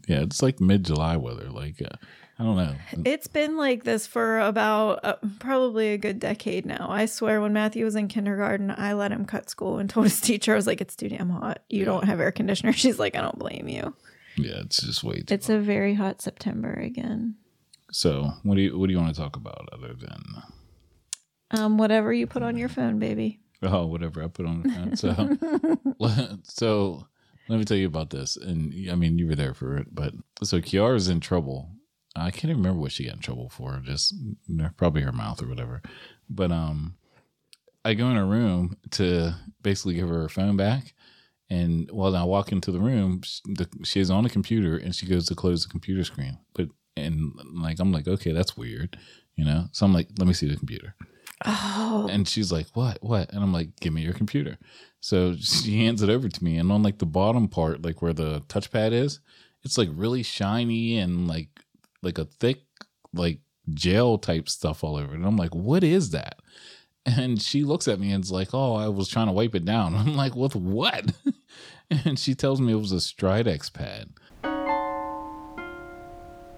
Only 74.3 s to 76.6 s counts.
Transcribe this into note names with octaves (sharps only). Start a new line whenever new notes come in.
C#4 D#4 C#5 F#5
A5 C6
F4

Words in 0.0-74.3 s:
yeah, it's like mid July weather. Like uh, I don't know. It's been like this for about uh, probably a good decade now. I swear, when Matthew was in kindergarten, I let him cut school and told his teacher, I was like, it's too damn hot. You don't have air conditioner. She's like, I don't blame you. Yeah, it's just way too. It's a very hot September again. So what do you what do you want to talk about other than Um, whatever you put on your phone, baby. oh whatever I put on the phone. So so let me tell you about this. And I mean you were there for it, but so Kiara's in trouble. I can't even remember what she got in trouble for. Just probably her mouth or whatever. But um, I go in her room to basically give her her phone back. And while I walk into the room, she's on a computer and she goes to close the computer screen. But and like I'm like, okay, that's weird, you know. So I'm like, let me see the computer. Oh, And she's like, what, what? And I'm like, give me your computer. So she hands it over to me, and on like the bottom part, like where the touchpad is, it's like really shiny and like like a thick like gel type stuff all over it. And I'm like, what is that? And she looks at me and is like, oh, I was trying to wipe it down. I'm like, with what? And she tells me it was a Stridex pad,